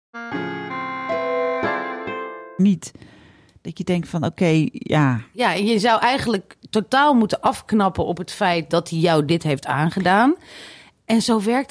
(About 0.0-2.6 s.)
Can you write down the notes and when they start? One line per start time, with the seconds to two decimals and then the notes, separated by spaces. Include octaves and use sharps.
0.14 A#3
0.31 A2 C#3 F3 G#4
0.70 C4
1.09 B4 E5
1.63 E4 F4 G#4 A4 D5 A5
2.07 C5